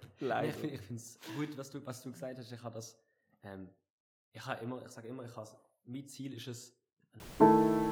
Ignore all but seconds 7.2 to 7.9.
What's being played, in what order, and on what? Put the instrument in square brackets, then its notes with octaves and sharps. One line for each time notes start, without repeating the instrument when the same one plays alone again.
[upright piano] D#3 A3 E4 A4